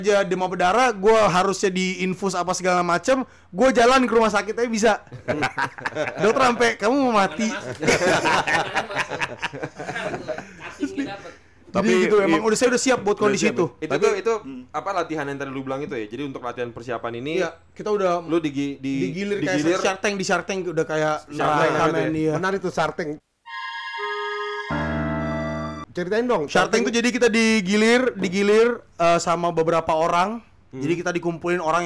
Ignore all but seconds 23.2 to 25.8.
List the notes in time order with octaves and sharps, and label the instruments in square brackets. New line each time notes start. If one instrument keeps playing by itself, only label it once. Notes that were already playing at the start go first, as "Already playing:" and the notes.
[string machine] A#5 C6 G#6
[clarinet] G#4
[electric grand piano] D#2 D4 F6 [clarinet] E5
[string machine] D6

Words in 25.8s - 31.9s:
Ceritain dong. Shark Tank tuh jadi kita digilir, digilir eh, sama beberapa orang. Jadi kita dikumpulin orang